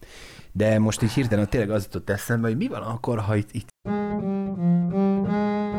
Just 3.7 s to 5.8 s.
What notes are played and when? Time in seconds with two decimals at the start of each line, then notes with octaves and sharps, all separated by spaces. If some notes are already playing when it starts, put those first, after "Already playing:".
3.86 G#3
4.22 G3
4.57 F3
4.92 G3
5.27 G#3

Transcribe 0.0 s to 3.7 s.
De most így hirtelen tényleg az jutott eszembe, hogy mi van akkor, ha itt, itt,